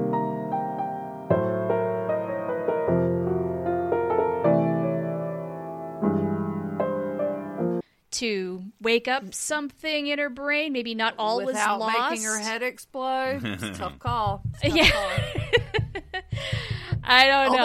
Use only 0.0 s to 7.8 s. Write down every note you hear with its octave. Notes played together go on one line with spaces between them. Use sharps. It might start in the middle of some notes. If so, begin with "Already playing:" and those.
Already playing: C3 D#3 G3 A#3
A#5
G5
G5
A2 F#3 A3 C5
A#4
D#5
C#5
B4
A#4
F2 C3 F3 A#4
F#4
F4
A#4
A4
A#4
C3 E3 A3 D5
C#5
G2 E3 G#3
C5
D5
F3 A#3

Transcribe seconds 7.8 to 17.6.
to wake up something in her brain. Maybe not all without was lost. making her head explode, it's a tough call. A tough Yeah. call. I don't know.